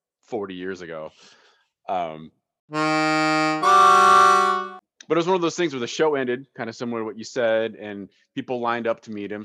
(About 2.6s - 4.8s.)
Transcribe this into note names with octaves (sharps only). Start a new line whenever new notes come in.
D#3
G3 F#4 D6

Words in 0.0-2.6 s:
40 years ago. Um